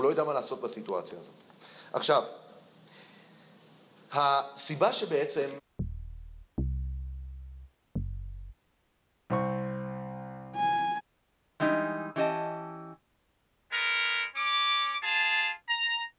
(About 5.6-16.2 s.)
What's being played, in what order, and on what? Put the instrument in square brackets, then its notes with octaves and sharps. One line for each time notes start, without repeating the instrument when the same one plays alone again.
[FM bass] D#1
C2
F#1
[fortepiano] C2 C4 C#6
[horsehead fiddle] G#5
[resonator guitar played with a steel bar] E3 G3 G#3 D#4
E3 C#4 G4 D#5 A5
[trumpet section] G#3 B3 A#4
C#4 D6
F4 G#4 A5
A#5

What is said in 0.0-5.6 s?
לא יודע מה לעשות בסיטואציה הזאת. עכשיו, הסיבה שבעצם,